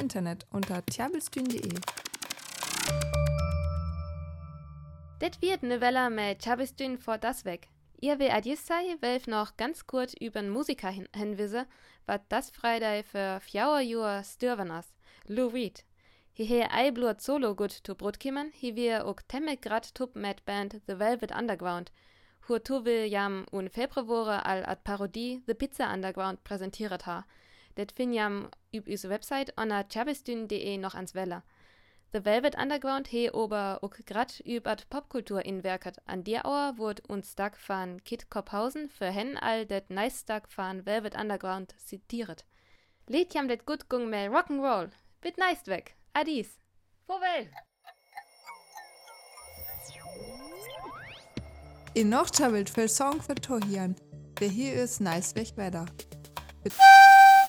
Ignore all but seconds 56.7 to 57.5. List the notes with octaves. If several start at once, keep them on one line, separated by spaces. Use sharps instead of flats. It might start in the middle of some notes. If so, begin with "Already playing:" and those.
G5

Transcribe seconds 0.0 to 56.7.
Internet unter tjabelstühn.de. Det wird ne Welle mit Chabistün vor das weg. Ihr will adjissei, welf noch ganz kurz übern Musiker hin hinwisse, wat das Freitag für fjauer Jahr stürven. Lou Reed. Hi he ei blut solo gut to brot kimmen, hi wir ook temmek grad tup mit Band The Velvet Underground. Hur tu will jam un Februare al ad Parodie The Pizza Underground präsentiert ha. Det fin jam üb üse Website onna chabistün.de noch ans Welle. The Velvet Underground he ober ook grad über Popkultur inwerket. An der Auer wurd uns Dag van Kit Kopphausen für hen all det nice Dag van Velvet Underground zitiert. Lied jam det gut gung mehr Rock'n'Roll. Bit nice weg. Adis. Vorwell. In noch tjabelt für Song für Tohian. Der hier ist nice weg weiter. Für